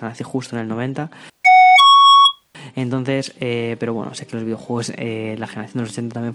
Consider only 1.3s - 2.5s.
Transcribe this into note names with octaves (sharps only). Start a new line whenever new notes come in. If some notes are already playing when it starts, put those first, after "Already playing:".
F#5
C#6